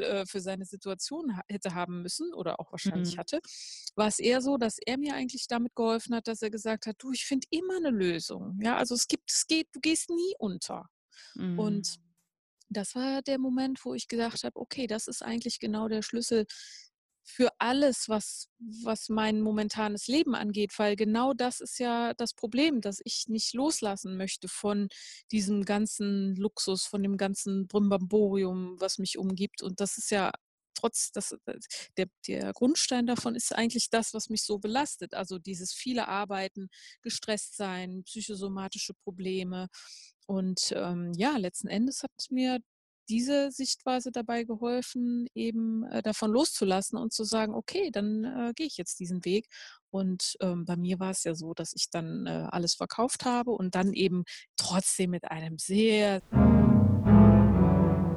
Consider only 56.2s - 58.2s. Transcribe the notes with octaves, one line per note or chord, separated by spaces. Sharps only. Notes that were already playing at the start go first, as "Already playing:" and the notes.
A#1 D#2 C3 G#3 A#3
G2
C2 A2 E3 F3 G#3 A3
F#2 D3 E3 F#3 G3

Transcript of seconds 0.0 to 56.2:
äh, für seine Situation ha hätte haben müssen oder auch wahrscheinlich Mhm. hatte, war's eher so, dass er mir eigentlich damit geholfen hat, dass er gesagt hat: „Du, ich finde immer 'ne Lösung. Ja, also, es gibt es geht du gehst nie unter.“ Mhm. Und das war der Moment, wo ich gedacht habe: „Okay, das ist eigentlich genau der Schlüssel für alles, was was mein momentanes Leben angeht.“ Weil genau das ist ja das Problem, dass ich nicht loslassen möchte von diesem ganzen Luxus, von dem ganzen Brimborium, was mich umgibt. Und das ist ja trotz das der der Grundstein davon ist eigentlich das, was mich so belastet. Also, dieses viele Arbeiten, gestresst sein, psychosomatische Probleme. Und, ähm, ja, letzten Endes hat mir diese Sichtweise dabei geholfen, eben, äh, davon loszulassen und zu sagen: „Okay, dann, äh, gehe ich jetzt diesen Weg.“ Und, ähm, bei mir war's ja so, dass ich dann, äh, alles verkauft habe und dann eben trotzdem mit einem sehr,